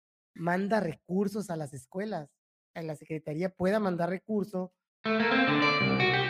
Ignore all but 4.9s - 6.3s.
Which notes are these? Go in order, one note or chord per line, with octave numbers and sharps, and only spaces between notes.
A3
A#3
C4
D3
D5
C2
F#4
G4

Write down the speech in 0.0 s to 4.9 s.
manda recursos a las escuelas, a la Secretaría pueda mandar recursos